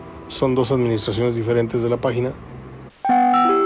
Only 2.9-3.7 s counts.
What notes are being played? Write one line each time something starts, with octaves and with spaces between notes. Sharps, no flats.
G5
B3 F#5
E6
E4 G4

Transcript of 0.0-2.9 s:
son dos administraciones diferentes de la página.